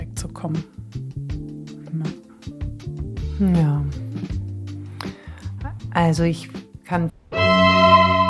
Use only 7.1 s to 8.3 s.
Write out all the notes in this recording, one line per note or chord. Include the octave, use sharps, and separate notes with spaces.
F#2 E5 C6